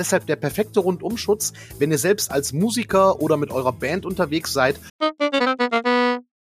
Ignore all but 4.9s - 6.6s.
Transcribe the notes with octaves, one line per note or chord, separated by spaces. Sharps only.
D#4
D4
C#4
B3
C4
B3
A#3
B3